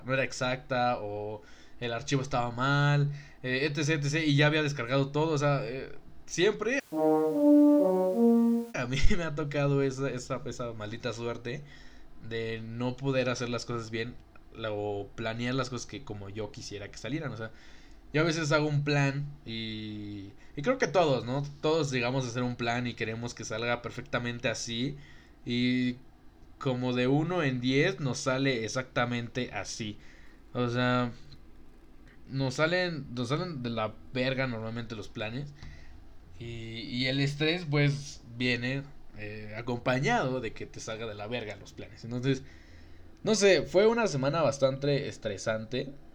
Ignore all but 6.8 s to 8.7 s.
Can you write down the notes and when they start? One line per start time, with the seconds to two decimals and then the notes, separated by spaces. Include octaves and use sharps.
6.93 D#3
7.31 D4
7.80 F#3
8.13 A#3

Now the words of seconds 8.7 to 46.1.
a mí me ha tocado esa, esa, maldita suerte de no poder hacer las cosas bien o planear las cosas que como yo quisiera que salieran. O sea, yo a veces hago un plan y, y creo que todos, ¿no? Todos llegamos a hacer un plan y queremos que salga perfectamente así. Y como de uno en 10 nos sale exactamente así. O sea, nos salen, nos salen de la verga normalmente los planes. Y, y el estrés pues viene eh, acompañado de que te salga de la verga los planes. Entonces, no sé, fue una semana bastante estresante.